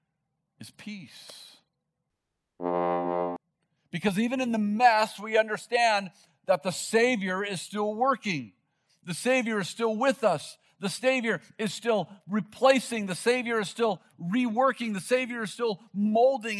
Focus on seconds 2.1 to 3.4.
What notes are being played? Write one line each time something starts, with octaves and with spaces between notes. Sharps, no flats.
F2
F2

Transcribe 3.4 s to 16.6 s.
Because even in the mess, we understand that the Savior is still working. The Savior is still with us. The Savior is still replacing, the Savior is still reworking, the Savior is still molding.